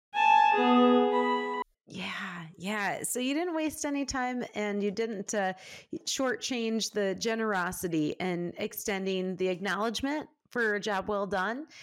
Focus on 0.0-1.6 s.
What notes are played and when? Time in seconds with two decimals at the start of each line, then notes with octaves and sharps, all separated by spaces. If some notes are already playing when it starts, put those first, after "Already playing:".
0.14 G#5 A5
0.53 B3 G#4
1.13 B5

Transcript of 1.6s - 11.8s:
Yeah, yeah. So you didn't waste any time and you didn't uh, shortchange the generosity and extending the acknowledgement for a job well done